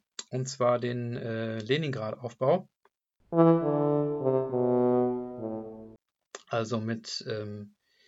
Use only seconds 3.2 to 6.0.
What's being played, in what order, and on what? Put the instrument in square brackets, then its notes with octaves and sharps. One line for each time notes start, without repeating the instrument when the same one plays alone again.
[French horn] E3
D3
C3
B2
A2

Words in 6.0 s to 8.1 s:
Also mit ähm,